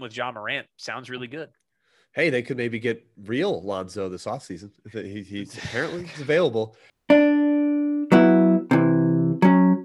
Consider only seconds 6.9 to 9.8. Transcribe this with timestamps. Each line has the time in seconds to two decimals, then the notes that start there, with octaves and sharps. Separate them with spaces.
7.10 D4
8.12 F#3 B3 E4
8.71 C3 E3
9.42 F#3 C#4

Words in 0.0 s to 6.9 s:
with Ja Morant sounds really good. Hey, they could maybe get real Lonzo this offseason. He, he's apparently he's available.